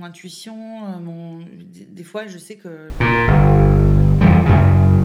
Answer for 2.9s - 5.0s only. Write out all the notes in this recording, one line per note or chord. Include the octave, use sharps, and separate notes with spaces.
A#2
G1
F2 E3 F3 G3
F#2 C#3